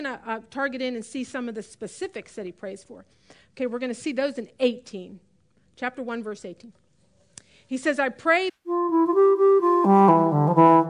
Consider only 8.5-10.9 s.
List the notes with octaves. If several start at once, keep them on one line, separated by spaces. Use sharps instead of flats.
F4
E4
F4
G4
G4
F4
G3
E3
D3
F3
E3